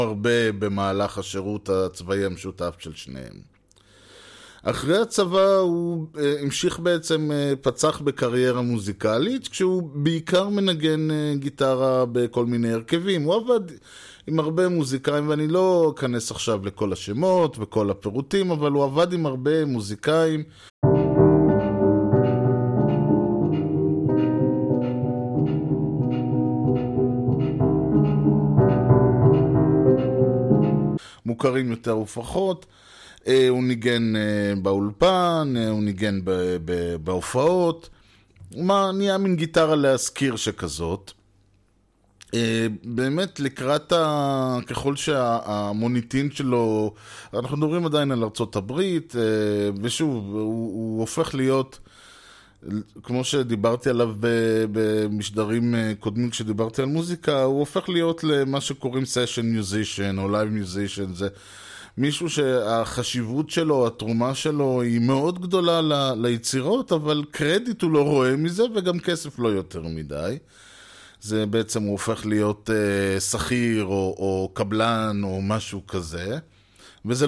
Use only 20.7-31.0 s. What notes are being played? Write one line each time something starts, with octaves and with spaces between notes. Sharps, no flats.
C2 C3 D#3 G3 D4
C2 C3 D#3 G3 D4
G#2 G3 D4
G#2 G3 D4
B2 G3 D4
B2 G3 D4
D2 D3 F3 G#3 D4
D2 D3 F3 G#3 D4
G2 D#3 G3
G2 D#3 G3
B2 G3 C4 D#4
B2 G3 C4 D#4
B2 B3 D4
B2 B3 D4
D2 C3 D#3
D2 C3 D#3
B2 B3 D#4
B2 B3 D#4
C2 B2 G3 B3
C2 B2 G3 B3
C2 C3 D#3
C2 C3 D#3
D2 D3 G#3
D2 D3 G#3
C2 B2 G3 D4
C2 B2 G3 D4
C2 C3 D#3 G3
C2 C3 D#3 G3
B2 G3 C4
B2 G3 C4
D#2 D3 F3 G#3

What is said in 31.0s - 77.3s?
מוכרים יותר ופחות. הוא ניגן באולפן, הוא ניגן בהופעות. מה, נהיה מין גיטרה להשכיר שכזאת. אה, באמת לקראת ה... ככל שהמוניטין שלו, אנחנו מדברים עדיין על ארצות הברית, אה, ושוב, הוא, הוא הופך להיות, כמו שדיברתי עליו במשדרים אה, קודמים כשדיברתי על מוזיקה, הוא הופך להיות למה שקוראים session musician או live musician, זה מישהו שהחשיבות שלו, התרומה שלו היא מאוד גדולה ל... ליצירות, אבל קרדיט הוא לא רואה מזה וגם כסף לא יותר מדי. זה בעצם הוא הופך להיות אה, שכיר או, או קבלן או משהו כזה. וזה